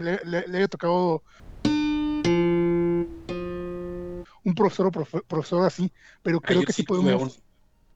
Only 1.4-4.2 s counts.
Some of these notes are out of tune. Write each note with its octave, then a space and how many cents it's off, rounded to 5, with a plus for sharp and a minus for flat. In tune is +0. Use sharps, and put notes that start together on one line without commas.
D4 +35
F3 -25
F3 +20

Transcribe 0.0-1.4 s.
le- le- le haya tocado